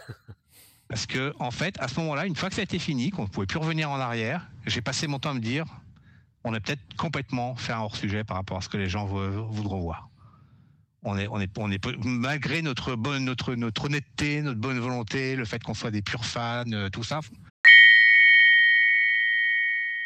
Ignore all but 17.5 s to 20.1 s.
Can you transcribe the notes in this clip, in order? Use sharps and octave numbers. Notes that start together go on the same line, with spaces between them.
A#6 B6 C#7 G7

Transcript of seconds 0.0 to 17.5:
Parce que en fait, à ce moment-là, une fois que ça a été fini, qu'on ne pouvait plus revenir en arrière, j'ai passé mon temps à me dire, on a peut-être complètement fait un hors sujet par rapport à ce que les gens voudront voir. On est, on est, on est, malgré notre bonne, notre, notre honnêteté, notre bonne volonté, le fait qu'on soit des purs fans, euh, tout ça,